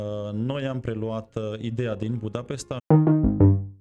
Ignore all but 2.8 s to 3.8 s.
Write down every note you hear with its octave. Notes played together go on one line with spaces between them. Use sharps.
D#3
D#3
G#1
G2